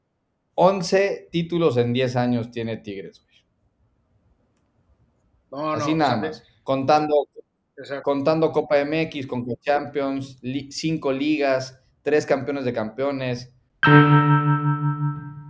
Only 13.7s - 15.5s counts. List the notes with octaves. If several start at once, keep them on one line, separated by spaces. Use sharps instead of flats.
D3 A#5 E6 G6